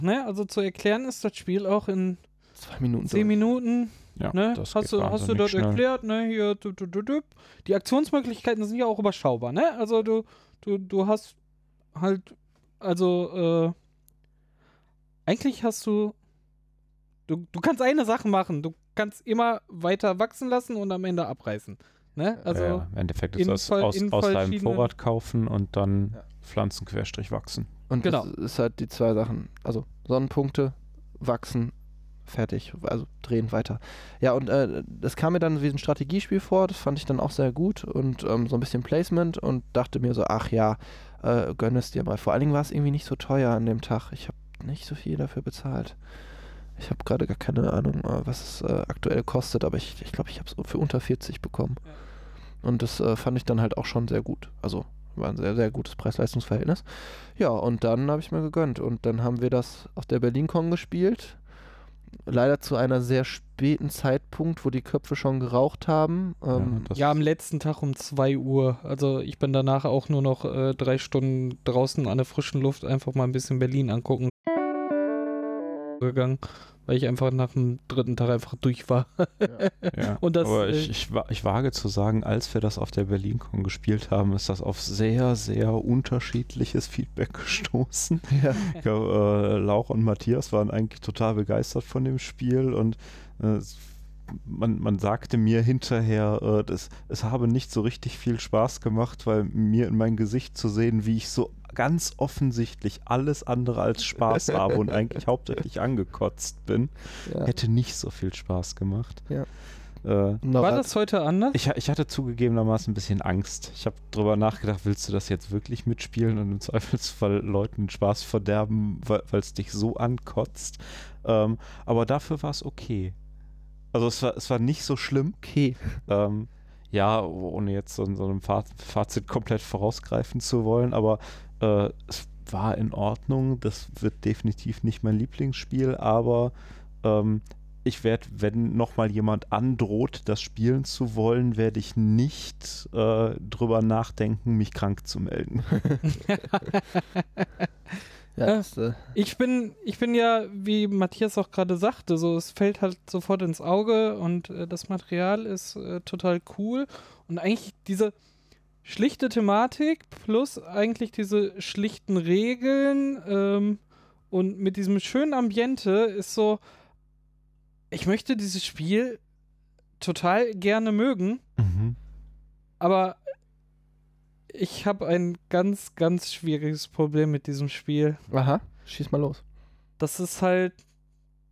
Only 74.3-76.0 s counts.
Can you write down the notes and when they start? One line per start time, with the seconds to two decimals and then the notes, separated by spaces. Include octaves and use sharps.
74.47 E4
74.56 D4 F#4
74.74 F#4
74.91 G3 D4
75.08 A3
75.26 A3
75.43 A3
75.60 E3
75.77 D3